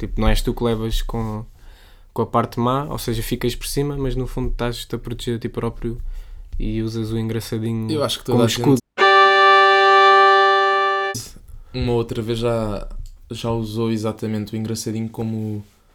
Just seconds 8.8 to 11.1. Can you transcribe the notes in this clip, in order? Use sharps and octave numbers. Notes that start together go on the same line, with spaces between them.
G4 D5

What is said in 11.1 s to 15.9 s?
gente uma outra vez já, já usou exatamente o engraçadinho como,